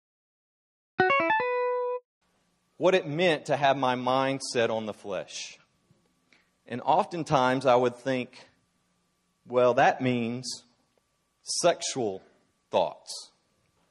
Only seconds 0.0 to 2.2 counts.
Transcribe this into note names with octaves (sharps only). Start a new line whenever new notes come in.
F#4
C#5
E4
A5
B4